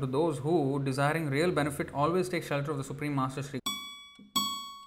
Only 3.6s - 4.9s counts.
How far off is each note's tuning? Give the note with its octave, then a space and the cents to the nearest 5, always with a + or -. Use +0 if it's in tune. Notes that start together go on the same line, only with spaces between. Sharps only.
C#6 +40
C#6 +10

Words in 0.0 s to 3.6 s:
to those who, desiring real benefit, always take shelter of the Supreme Master Sri